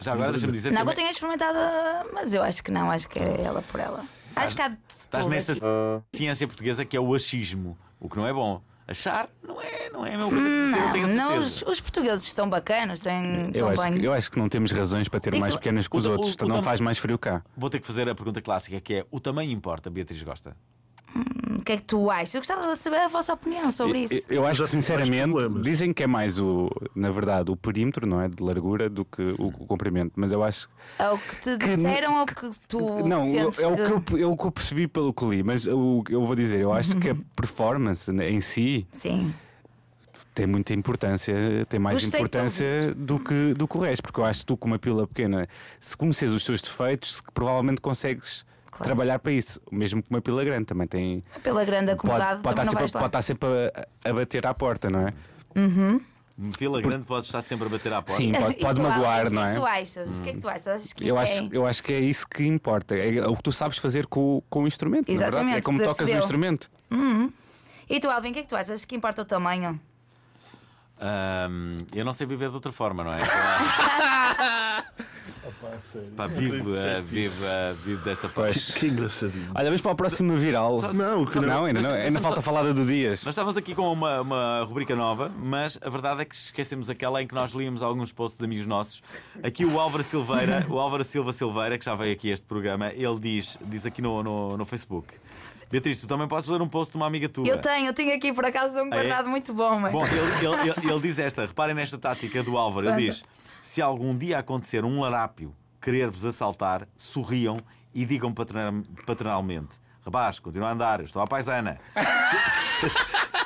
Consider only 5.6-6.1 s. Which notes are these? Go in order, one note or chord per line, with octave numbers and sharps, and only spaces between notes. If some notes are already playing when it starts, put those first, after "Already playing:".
A2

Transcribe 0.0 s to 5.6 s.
Já agora deixa-me dizer Não, que eu tenho experimentado, mas eu acho que não, acho que é ela por ela. Acho que há de estás tudo nessa aqui.